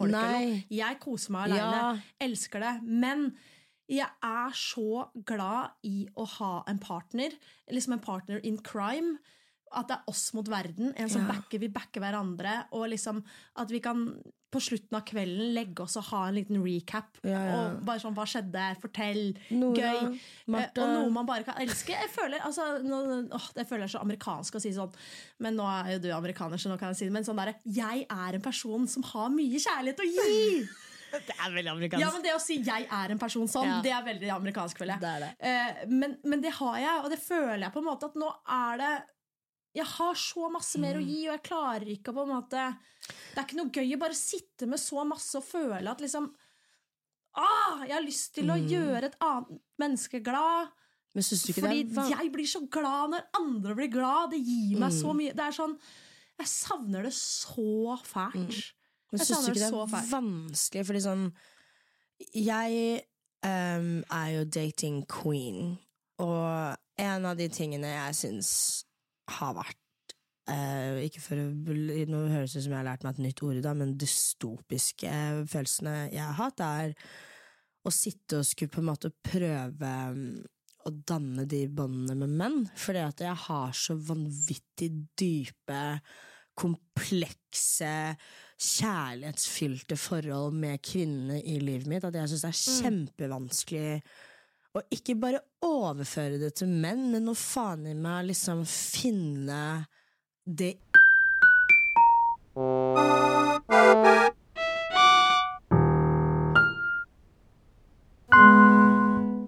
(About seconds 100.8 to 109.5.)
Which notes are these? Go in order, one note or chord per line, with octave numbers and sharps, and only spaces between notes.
G6
F#6
D7
A#5
C3
D4 D#6
A3 G4 B4 F5
G4 A#4 G#5
E5
F#5 D6
D#1
F6
G#3 B3 C6 F#6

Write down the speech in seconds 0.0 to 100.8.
folk. Jeg koser meg alene. Ja. Elsker det. Men jeg er så glad i å ha en partner. Liksom en partner in crime. At det er oss mot verden. En som Ja. backer, vi backer hverandre. Og liksom at vi kan på slutten av kvelden legge oss og ha en liten recap. Ja, ja. Og bare sånn, Hva skjedde? Fortell. Nora, Gøy. Eh, Og noe man bare kan elske. Jeg føler, altså, nå, åh, det føler jeg så amerikansk å si sånn, men nå er jo du amerikaner, så nå kan jeg si det. Men sånn der, jeg er en person som har mye kjærlighet å gi! Det er veldig amerikansk. Ja, men Det å si 'jeg er en person sånn', Ja. det er veldig amerikansk. føler jeg Det det. Eh, men, men det har jeg, og det føler jeg på en måte at nå er det Jeg har så masse mer å gi, og jeg klarer ikke å på en måte Det er ikke noe gøy å bare sitte med så masse og føle at liksom Ah, jeg har lyst til å gjøre et annet menneske glad. Men Fordi er jeg blir så glad når andre blir glad. Det gir meg så mye. Det er sånn Jeg savner det så fælt. Men Jeg syns du ikke det det er fælt. vanskelig? Fordi sånn Jeg um, er jo dating queen, og en av de tingene jeg syns har vært Uh, Ikke for å Nå høres det ut som jeg har lært meg et nytt ord i dag, men dystopiske følelsene jeg har hatt, er å sitte og skulle på en måte prøve mm, å danne de båndene med menn. Fordi at jeg har så vanvittig dype, komplekse, kjærlighetsfylte forhold med kvinnene i livet mitt at jeg syns det er kjempevanskelig å ikke bare overføre det til menn, men å faen i meg liksom finne det